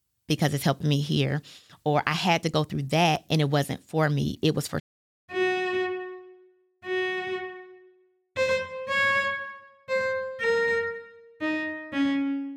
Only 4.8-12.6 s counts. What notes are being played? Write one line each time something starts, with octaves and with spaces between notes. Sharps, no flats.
F#4
F#4
C5
C#5
C5
A#4
D#4
C#4